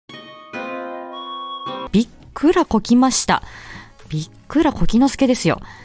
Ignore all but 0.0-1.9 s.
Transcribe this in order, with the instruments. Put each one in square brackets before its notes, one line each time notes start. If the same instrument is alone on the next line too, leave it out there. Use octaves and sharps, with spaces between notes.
[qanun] D#5 C#6
[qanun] C4 F4 B4 [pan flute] D#5
[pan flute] C#6
[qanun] G3 C4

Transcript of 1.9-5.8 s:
びっくらこきました。びっくらこきのすけですよ。